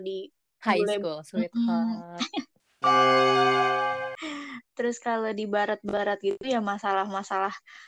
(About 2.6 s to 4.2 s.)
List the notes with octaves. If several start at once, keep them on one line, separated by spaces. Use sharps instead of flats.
C3 C5 F#5 G#5 D6